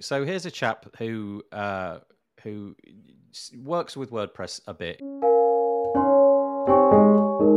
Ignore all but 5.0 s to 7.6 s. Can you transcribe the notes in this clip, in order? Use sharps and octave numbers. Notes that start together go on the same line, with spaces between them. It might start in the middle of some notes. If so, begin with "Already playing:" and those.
Already playing: C#4
A#4 F5 G#5
C#4 C#5 G#5 C6
C4 G4 C#5 G#5 C#6
G#3
G#3 D#4 A#4